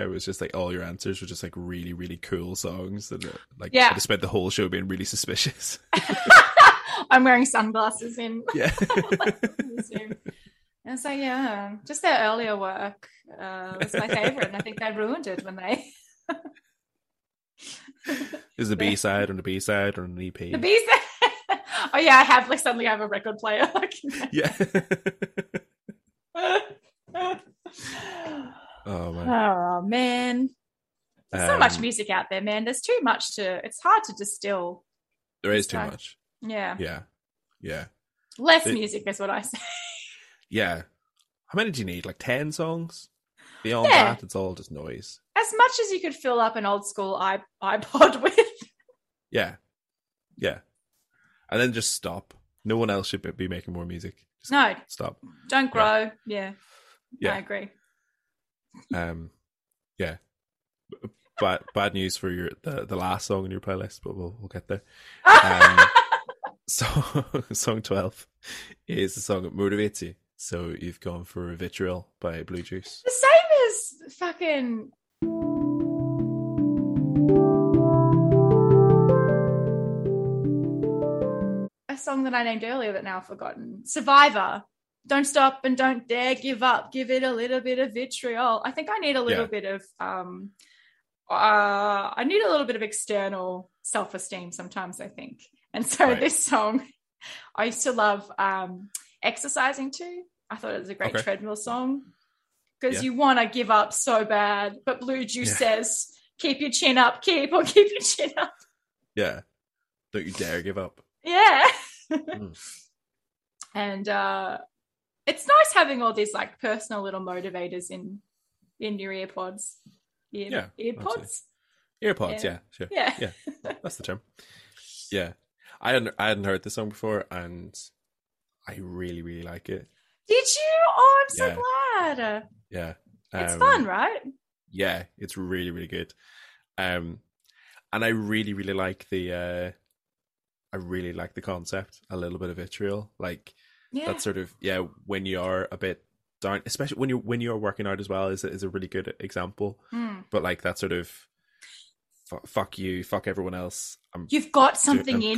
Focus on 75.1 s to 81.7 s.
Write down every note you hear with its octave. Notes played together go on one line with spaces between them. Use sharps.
A3 E4
C3 D4
C4
C3 D4
E3 E4
C3
A3 E4
C3
G3 D4
G3 C4
D3 C4
D3 D4
G4
A3 E4
A3
C3 E4
C3
E3 E4
C3 G4
G3 A4
C3 G4
E3 A4
C3 C5
A3 D5
C3 C5
A3 A4
A3
C3 G4
C3
E3 D4
C3 E4
A3 A4
C3 D5
G3 C5
G3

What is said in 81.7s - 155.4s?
a song that I named earlier that now I've forgotten. Survivor. Don't stop and don't dare give up. Give it a little bit of vitriol. I think I need a little Yeah. bit of um uh I need a little bit of external self-esteem sometimes, I think. And so Right. this song I used to love um exercising to. I thought it was a great Okay. treadmill song. Because Yeah. you want to give up so bad, but Bluejuice Yeah. says, keep your chin up, keep or keep your chin up. Yeah. Don't you dare give up. Yeah. Mm. and uh it's nice having all these like personal little motivators in in your earpods. Ear, Yeah, earpods. Earpods, Yeah. yeah, sure. Yeah. Yeah. That's the term. Yeah. I hadn't I hadn't heard this song before and I really, really like it. Did you? Oh, I'm so Yeah. glad. Yeah. It's Um, fun, right? Yeah, it's really, really good. Um and I really, really like the uh I really like the concept, a little bit of vitriol. Like Yeah. that sort of yeah, when you are a bit down especially when you're when you're working out as well is a, is a really good example. Mm. But like that sort of fu- fuck you, fuck everyone else. I'm You've got do- something I'm in.